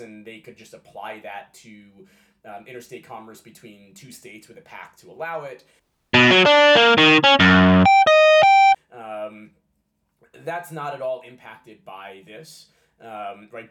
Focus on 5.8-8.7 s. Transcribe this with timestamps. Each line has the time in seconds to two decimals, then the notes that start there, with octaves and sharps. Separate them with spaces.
6.14 B2
6.31 F#3
6.46 D4
6.75 A#3
6.98 D#3
7.24 C#4
7.40 F#2
7.86 G5
8.07 D#5
8.43 G5